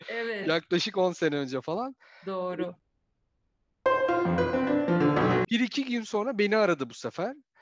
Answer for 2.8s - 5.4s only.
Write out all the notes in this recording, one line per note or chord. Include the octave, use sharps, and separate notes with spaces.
C5
F4
F2
B4
C4
D4
F3
D3
B1
F#3